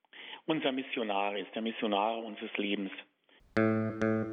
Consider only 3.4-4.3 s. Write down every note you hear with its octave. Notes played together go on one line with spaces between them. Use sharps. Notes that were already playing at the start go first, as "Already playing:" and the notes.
A2
A2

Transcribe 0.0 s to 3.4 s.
unser Missionar ist, der Missionar unseres Lebens.